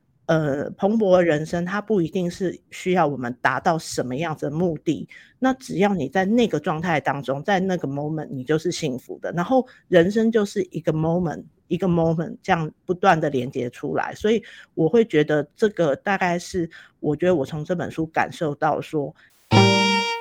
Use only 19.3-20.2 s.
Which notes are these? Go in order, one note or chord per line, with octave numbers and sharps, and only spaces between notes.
A2 G3 A#4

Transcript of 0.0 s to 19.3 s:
呃，蓬勃人生，它不一定是需要我们达到什么样子的目的。那只要你在那个状态当中，在那个 moment，你就是幸福的。然后人生就是一个 moment，一个 moment，这样不断的连接出来。所以我会觉得这个大概是，我觉得我从这本书感受到说，